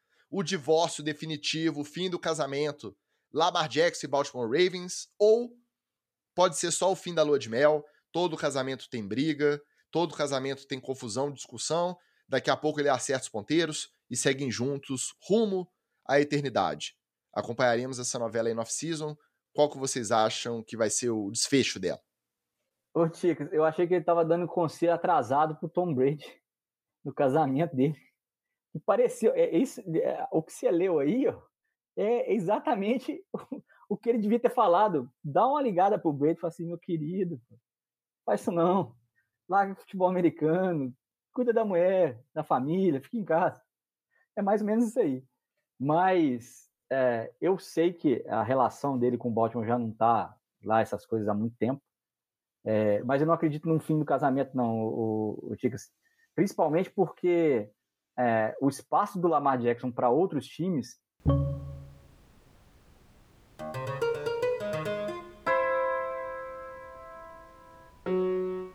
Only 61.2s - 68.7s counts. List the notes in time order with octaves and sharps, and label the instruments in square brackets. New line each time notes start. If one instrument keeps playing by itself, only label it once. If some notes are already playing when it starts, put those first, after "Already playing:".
[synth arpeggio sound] D#2 C#3 C#5
[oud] D#2
C3
C#3
A#4
D3
A#4
B4
G#3
D#3
G#3
F4
[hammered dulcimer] E4 C5
[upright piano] F#3